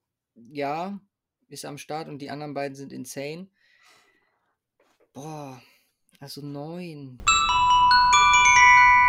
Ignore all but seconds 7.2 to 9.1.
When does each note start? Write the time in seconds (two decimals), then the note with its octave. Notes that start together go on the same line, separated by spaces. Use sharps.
7.27 D6 E6 E7
7.49 B5
7.70 B5
7.91 F#6
8.13 D6 D7
8.34 B5 D7
8.45 C#7
8.56 B5 B6
8.77 F#6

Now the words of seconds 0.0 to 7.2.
ja, ist am Start und die anderen beiden sind insane. Boah, Also neun.